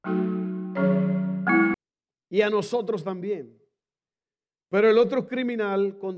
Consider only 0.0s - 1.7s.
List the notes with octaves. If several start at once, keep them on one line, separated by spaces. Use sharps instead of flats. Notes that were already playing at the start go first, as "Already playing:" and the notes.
F#3 A3 D#4 F#4 A4
D#3 F#3 C#4 G#4 C#5
G#3 B3 E4